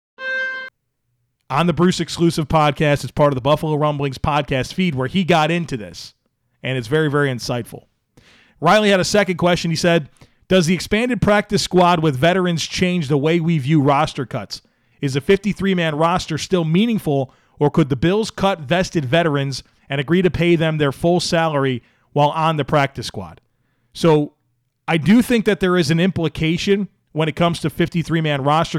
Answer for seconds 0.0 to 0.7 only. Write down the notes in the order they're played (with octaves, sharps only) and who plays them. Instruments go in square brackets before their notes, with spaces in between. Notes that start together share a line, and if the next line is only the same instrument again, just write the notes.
[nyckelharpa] C5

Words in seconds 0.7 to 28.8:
on the Bruce exclusive podcast. It's part of the Buffalo Rumblings podcast feed where he got into this, and it's very, very insightful. Riley had a second question. He said, Does the expanded practice squad with veterans change the way we view roster cuts? Is a 53 man roster still meaningful, or could the Bills cut vested veterans and agree to pay them their full salary while on the practice squad? So I do think that there is an implication when it comes to 53 man roster